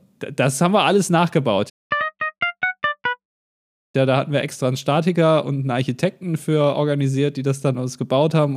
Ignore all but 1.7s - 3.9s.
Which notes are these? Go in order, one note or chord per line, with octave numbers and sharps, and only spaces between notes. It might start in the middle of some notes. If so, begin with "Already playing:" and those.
D5
D#5
D#5
F5
F#5
D5
B4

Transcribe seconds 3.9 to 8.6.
Ja, da hatten wir extra einen Statiker und einen Architekten für organisiert, die das dann uns gebaut haben.